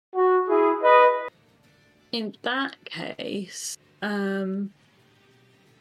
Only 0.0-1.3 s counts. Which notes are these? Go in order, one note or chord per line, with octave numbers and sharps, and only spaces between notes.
F#4
E4 G#4
B4 D#5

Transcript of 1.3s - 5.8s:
in that case, um,